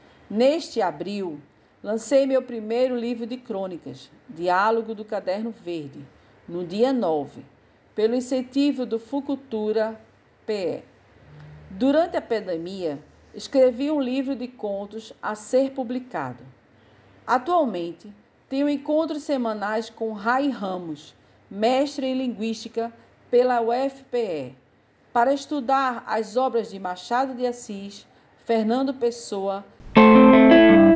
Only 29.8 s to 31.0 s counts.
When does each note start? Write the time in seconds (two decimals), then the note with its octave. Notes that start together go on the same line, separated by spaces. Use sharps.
29.97 A3 A4 C5
30.15 C4
30.33 A3
30.51 E4
30.69 G2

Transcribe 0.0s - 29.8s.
Neste abril, lancei meu primeiro livro de crônicas, Diálogo do Caderno Verde, no dia 9 pelo incentivo do Fucultura PE. Durante a pandemia, escrevi um livro de contos a ser publicado. Atualmente, tenho encontros semanais com Rai Ramos, mestre em linguística pela UFPE para estudar as obras de Machado de Assis, Fernando Pessoa